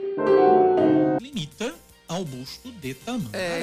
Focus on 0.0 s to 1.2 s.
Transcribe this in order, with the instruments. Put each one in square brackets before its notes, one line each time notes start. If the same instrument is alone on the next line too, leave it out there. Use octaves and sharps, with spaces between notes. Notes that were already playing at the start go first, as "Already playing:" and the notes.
Already playing: [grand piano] G4
[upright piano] D#3 A3 D#4 A4 C5
[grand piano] G4
F#4
[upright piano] G2 F#3 A3
[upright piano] D2 C3 G3 C4 [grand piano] D#4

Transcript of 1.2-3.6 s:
limita ao busto de tamanho. É,